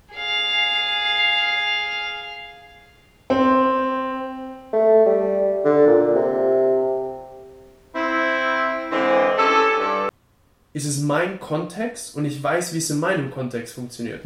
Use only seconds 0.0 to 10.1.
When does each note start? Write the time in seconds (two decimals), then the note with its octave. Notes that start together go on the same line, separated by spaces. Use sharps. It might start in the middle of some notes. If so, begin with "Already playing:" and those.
0.14 G#4 F5
3.30 C4
4.73 A3
5.06 G3
5.64 D3
5.87 A#2
6.15 C3
7.95 C4 E4
8.92 D3 E3 G#3 C4
9.38 C#4 G4 A4
9.78 G2